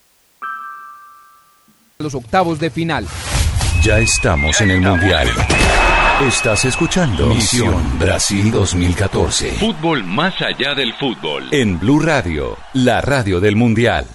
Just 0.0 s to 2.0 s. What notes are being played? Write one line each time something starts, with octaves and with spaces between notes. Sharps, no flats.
D6 E6 G6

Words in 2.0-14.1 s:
los octavos de final. Ya estamos en el Mundial. Estás escuchando Misión Brasil 2014. Fútbol más allá del fútbol. En Blue Radio, la radio del Mundial.